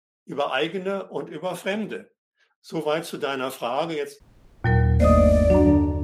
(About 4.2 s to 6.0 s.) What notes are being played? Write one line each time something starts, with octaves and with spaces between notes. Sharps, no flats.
D#2 A#2 F#3 A#4
G1 A3 A#3 C5 D5 D#5 D#6
F#2 F#3 D4
D3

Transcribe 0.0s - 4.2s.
über eigene und über Fremde. Soweit zu deiner Frage. Jetzt